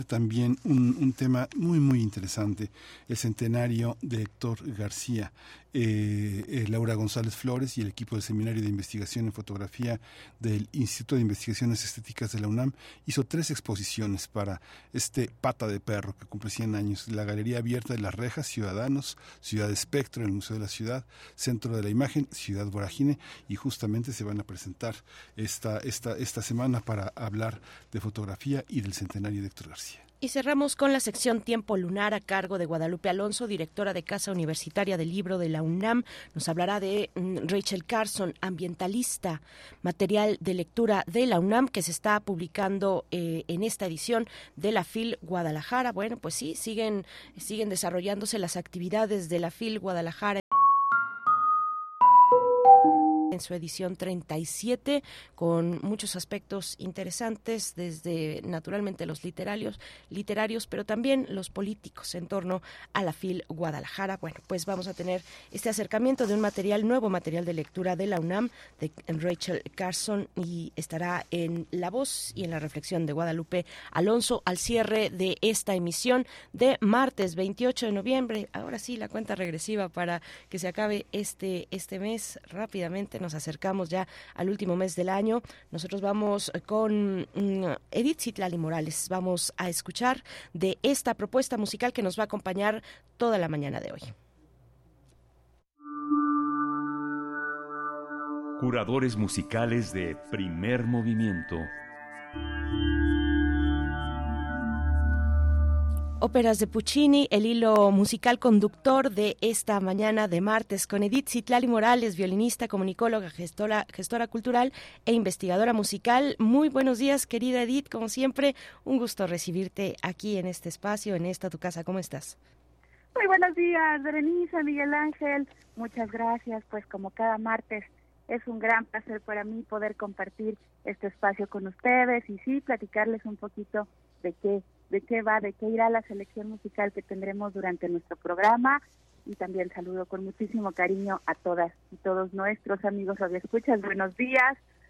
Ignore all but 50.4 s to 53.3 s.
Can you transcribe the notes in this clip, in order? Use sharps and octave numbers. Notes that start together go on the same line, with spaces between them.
C#6
F6
D#6
B5
B4
G5
D#4